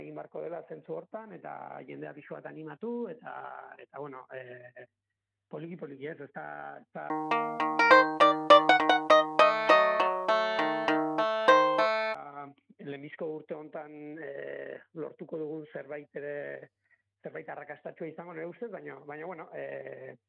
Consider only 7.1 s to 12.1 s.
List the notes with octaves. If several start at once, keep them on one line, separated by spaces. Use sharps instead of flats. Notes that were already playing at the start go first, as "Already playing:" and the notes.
Already playing: D#3
A#3
D#3
A#4
D#3 C5
D#3 D5
D#3 D5
F#5
D#3
F#5
D#3 D#5
A3 D#5
F#3 D#5
F#3
A3
D#3
D#3
A3
D#3 C5
A3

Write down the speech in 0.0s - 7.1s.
egin barko dela zentzu hortan, eta jendea bisu bat animatu, eta, eta bueno, eh, poliki poliki ez, ez da,